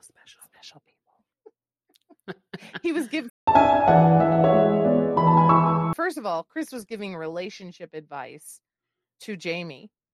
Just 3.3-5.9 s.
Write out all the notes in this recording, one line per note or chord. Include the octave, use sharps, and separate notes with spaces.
A5
D4 E5 G#5
E3 D5 F#5
E3 E5
F#5
C#5 E5
G#3
B3 B4 D5
E3 B5
A5
G#5 B5
E3 C#6 E6